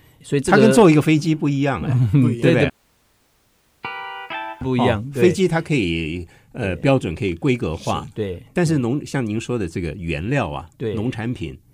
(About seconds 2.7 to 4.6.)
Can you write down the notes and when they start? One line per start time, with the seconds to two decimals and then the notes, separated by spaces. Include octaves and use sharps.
3.85 G4 A#4 B4
4.30 E4 G#4 G5 A5